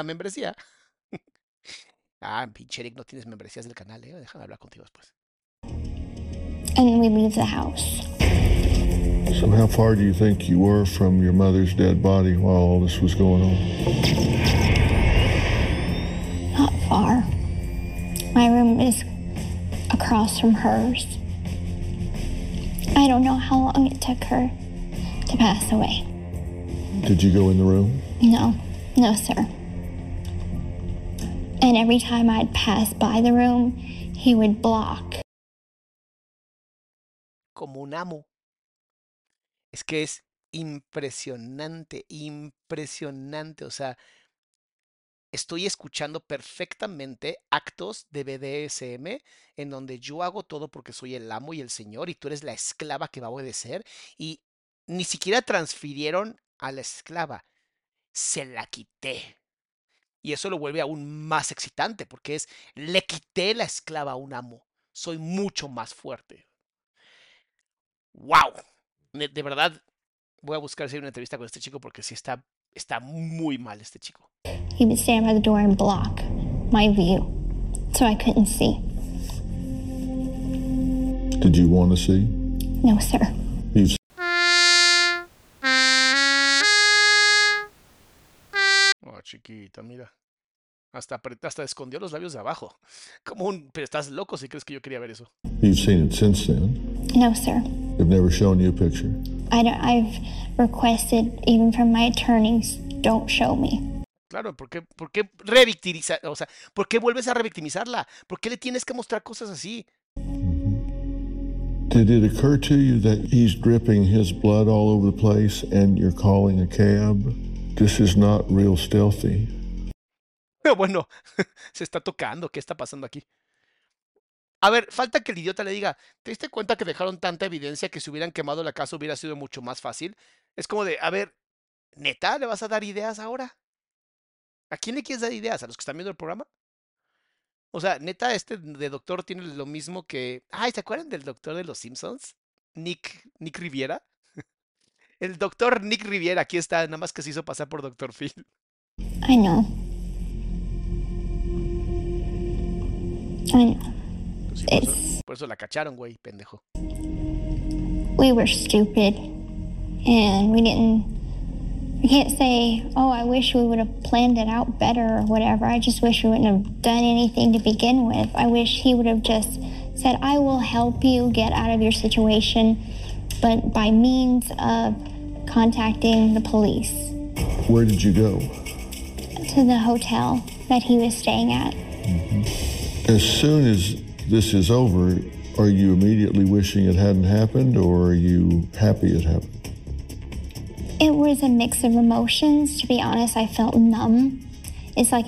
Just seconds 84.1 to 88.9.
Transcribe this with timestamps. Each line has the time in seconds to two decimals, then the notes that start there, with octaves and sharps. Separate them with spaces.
84.20 F4
85.65 C4
86.13 C#4
86.62 G#4
88.55 G4